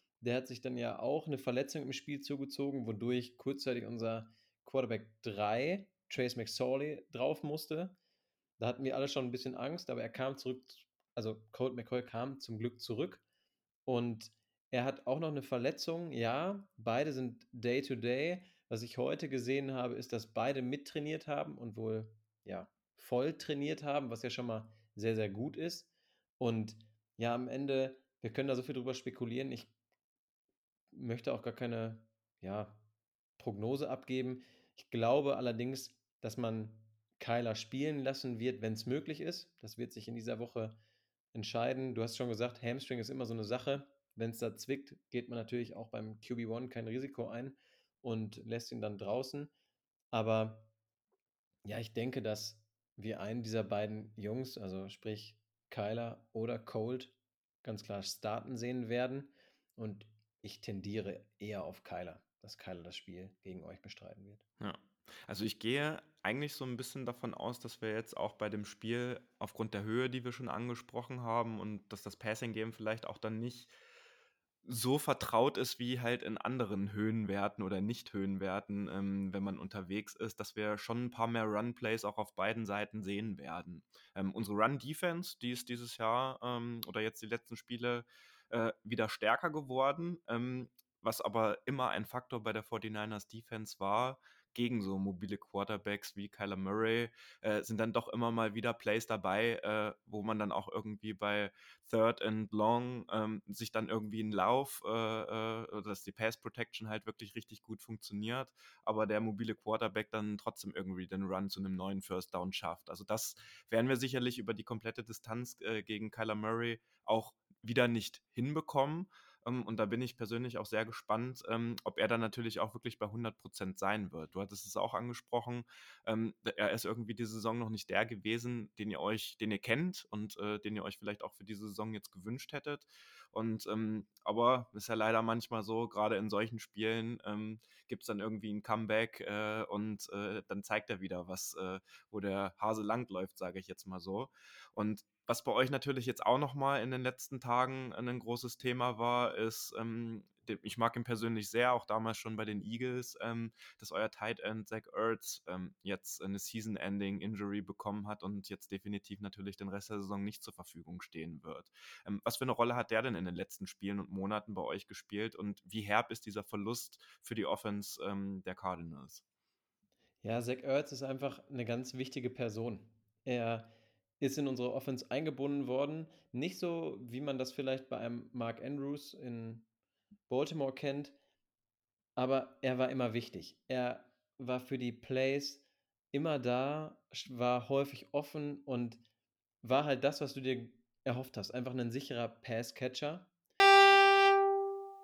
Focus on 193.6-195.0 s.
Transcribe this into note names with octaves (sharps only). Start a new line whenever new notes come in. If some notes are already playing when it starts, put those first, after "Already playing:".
Already playing: G4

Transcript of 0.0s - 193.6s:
Der hat sich dann ja auch eine Verletzung im Spiel zugezogen, wodurch kurzzeitig unser Quarterback 3, Trace McSorley, drauf musste. Da hatten wir alle schon ein bisschen Angst, aber er kam zurück, also Colt McCoy kam zum Glück zurück und er hat auch noch eine Verletzung. Ja, beide sind Day-to-Day. -Day. Was ich heute gesehen habe, ist, dass beide mittrainiert haben und wohl ja, voll trainiert haben, was ja schon mal sehr, sehr gut ist. Und ja, am Ende, wir können da so viel drüber spekulieren. Ich möchte auch gar keine ja, Prognose abgeben. Ich glaube allerdings, dass man Kyler spielen lassen wird, wenn es möglich ist. Das wird sich in dieser Woche entscheiden. Du hast schon gesagt, Hamstring ist immer so eine Sache. Wenn es da zwickt, geht man natürlich auch beim QB1 kein Risiko ein und lässt ihn dann draußen. Aber ja, ich denke, dass wir einen dieser beiden Jungs, also sprich Kyler oder Colt, ganz klar starten sehen werden. Und ich tendiere eher auf Kyler, dass Kyler das Spiel gegen euch bestreiten wird. Ja. Also ich gehe eigentlich so ein bisschen davon aus, dass wir jetzt auch bei dem Spiel aufgrund der Höhe, die wir schon angesprochen haben und dass das Passing Game vielleicht auch dann nicht so vertraut ist wie halt in anderen Höhenwerten oder Nicht-Höhenwerten, ähm, wenn man unterwegs ist, dass wir schon ein paar mehr Run-Plays auch auf beiden Seiten sehen werden. Ähm, unsere Run-Defense, die ist dieses Jahr ähm, oder jetzt die letzten Spiele äh, wieder stärker geworden. Was aber immer ein Faktor bei der 49ers Defense war, gegen so mobile Quarterbacks wie Kyler Murray äh, sind dann doch immer mal wieder Plays dabei, äh, wo man dann auch irgendwie bei Third and Long ähm, sich dann irgendwie einen Lauf, äh, äh, dass die Pass Protection halt wirklich richtig gut funktioniert, aber der mobile Quarterback dann trotzdem irgendwie den Run zu einem neuen First Down schafft. Also das werden wir sicherlich über die komplette Distanz äh, gegen Kyler Murray auch wieder nicht hinbekommen. Ähm, und da bin ich persönlich auch sehr gespannt, ähm, ob er dann natürlich auch wirklich bei 100 Prozent sein wird. Du hattest es auch angesprochen. Ähm, er ist irgendwie diese Saison noch nicht der gewesen, den ihr euch, den ihr kennt und äh, den ihr euch vielleicht auch für diese Saison jetzt gewünscht hättet. Und ähm, aber ist ja leider manchmal so, gerade in solchen Spielen ähm, gibt es dann irgendwie ein Comeback äh, und äh, dann zeigt er wieder, was, äh, wo der Hase langläuft, sage ich jetzt mal so. Und was bei euch natürlich jetzt auch nochmal in den letzten Tagen ein großes Thema war, ist, ähm, ich mag ihn persönlich sehr, auch damals schon bei den Eagles, ähm, dass euer Tight End Zach Ertz ähm, jetzt eine Season-Ending-Injury bekommen hat und jetzt definitiv natürlich den Rest der Saison nicht zur Verfügung stehen wird. Ähm, was für eine Rolle hat der denn in den letzten Spielen und Monaten bei euch gespielt und wie herb ist dieser Verlust für die Offense ähm, der Cardinals? Ja, Zach Ertz ist einfach eine ganz wichtige Person. Er ist in unsere Offense eingebunden worden. Nicht so, wie man das vielleicht bei einem Mark Andrews in Baltimore kennt, aber er war immer wichtig. Er war für die Plays immer da, war häufig offen und war halt das, was du dir erhofft hast. Einfach ein sicherer Pass-Catcher.